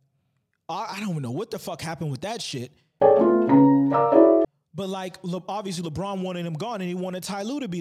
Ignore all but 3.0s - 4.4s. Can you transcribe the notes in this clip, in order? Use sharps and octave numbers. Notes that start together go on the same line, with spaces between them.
G#4 A4 C#5 D5 G5 G#5
A3 B3 F4
C#3 C#4 B4 A#5
A#4 D5 F5 A#5 D6 E6
E4 F#4 G#4 C#5 D5 E5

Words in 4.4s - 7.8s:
But like, Le- obviously, LeBron wanted him gone, and he wanted Ty Lue to be